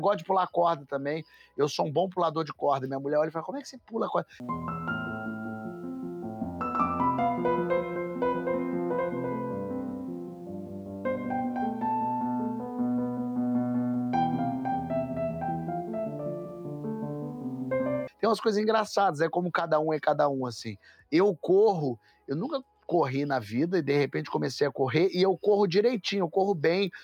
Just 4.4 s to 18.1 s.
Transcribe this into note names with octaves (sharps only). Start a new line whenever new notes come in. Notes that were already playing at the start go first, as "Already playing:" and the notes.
Already playing: B2
E2 C6
E2 E6
A2 F6
A2
A2
A2
F3
C4
F3
A2
F2
B3 E6
E6
F2 D6
C3 B5
B3 F5
F3
B4
F3
C5
F3
F3 C5
C4
B4
F3
C5
C4
F3
F3 B4
C5
C3
B4
A3
G2
C4
C4
F3
F3
G2
G2
G2
B2 C5
B2
G5
B2
G5
A3
B2 A5
B2
B2
A3
B3
B2
B3
B3
B2
B2
B2
B2
E3 G5
C3
F5
C3
G5
E2
C3 E5
E2
E5
E2
G5
E3
F3 F5
A3
E5
D3
D5
F3
F3
D3
A3
D3
B3
C3
C3
C5
C3
D5